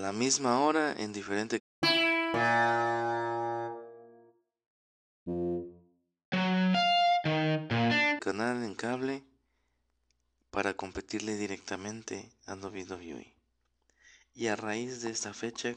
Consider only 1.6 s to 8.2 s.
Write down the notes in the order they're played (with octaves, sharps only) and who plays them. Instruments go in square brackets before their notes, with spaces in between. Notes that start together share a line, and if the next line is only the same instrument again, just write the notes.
[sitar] E4
A#2
[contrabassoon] F2
[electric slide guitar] F#3
F5
D#3
A#2
D4